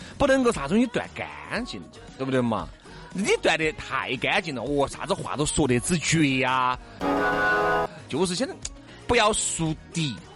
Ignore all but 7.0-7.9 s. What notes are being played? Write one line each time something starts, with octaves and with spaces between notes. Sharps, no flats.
F#2 E3 B3 E4 G#4
G#2
G#2
E3 B3 E4 G#4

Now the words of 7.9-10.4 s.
就是现在不要树敌，